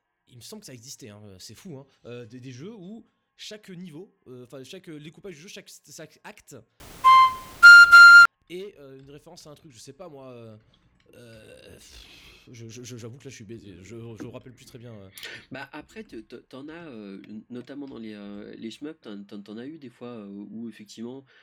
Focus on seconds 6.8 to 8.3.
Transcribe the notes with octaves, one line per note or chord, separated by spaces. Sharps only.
C6
F6
F6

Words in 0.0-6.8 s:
Il me semble que ça existait, hein, c'est fou, hein, euh, des, des jeux où chaque niveau, euh, enfin chaque euh, découpage du jeu, chaque, chaque acte